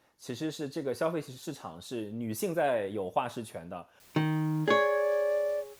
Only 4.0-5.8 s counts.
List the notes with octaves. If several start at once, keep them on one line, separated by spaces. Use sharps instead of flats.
D#3
G#4 C#5 D5